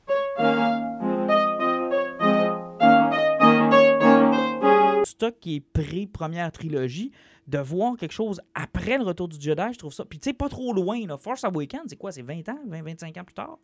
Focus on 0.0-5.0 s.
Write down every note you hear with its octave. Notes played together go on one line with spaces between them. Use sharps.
C#5
D#3 A#3 C#4 F5
F3 G#3 C4
D#5
F3 C4 D#5
C#5
F3 G#3 C4 D#5
D#3 A#3 C#4 F5
D#5
D#3 A#3 C#4 D#5
C#5
D#3 A#3 C#4 C#5
C5
G3 C#4 G#4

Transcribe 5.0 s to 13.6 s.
stock qui est pré-première trilogie. De voir quelque chose après le retour du Jedi, je trouve ça. Puis tu sais, pas trop loin. Là. Force Awakens, c'est quoi? C'est 20 ans 20, 25 ans plus tard?